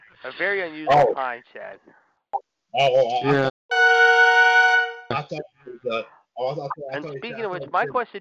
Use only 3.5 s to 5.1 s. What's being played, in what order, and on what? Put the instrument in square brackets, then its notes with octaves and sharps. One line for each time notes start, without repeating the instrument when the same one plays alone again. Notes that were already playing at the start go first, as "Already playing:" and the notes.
[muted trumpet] A#4 [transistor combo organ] F#5